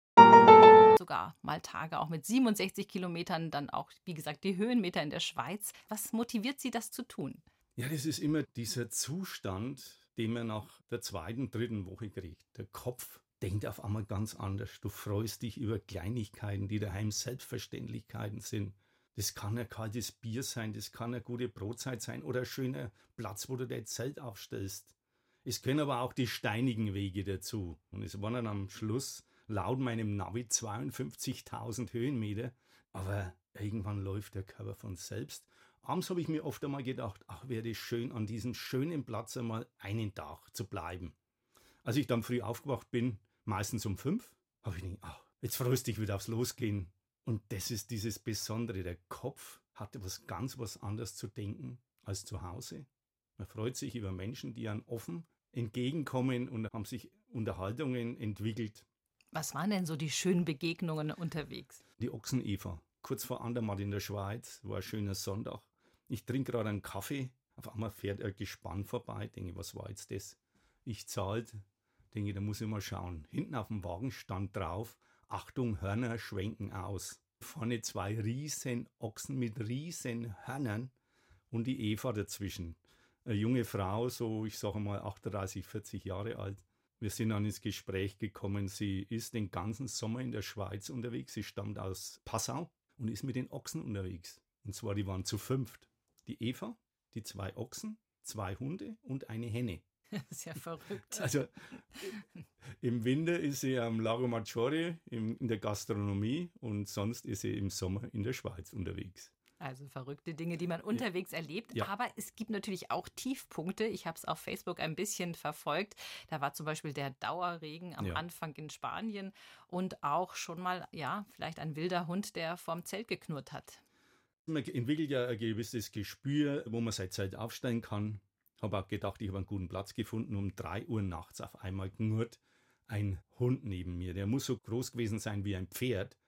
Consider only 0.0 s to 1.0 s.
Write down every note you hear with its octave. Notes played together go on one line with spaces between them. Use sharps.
A#2 G3 A#3 A#4 A#5
A#4 A#5
A4 A5
A4 A5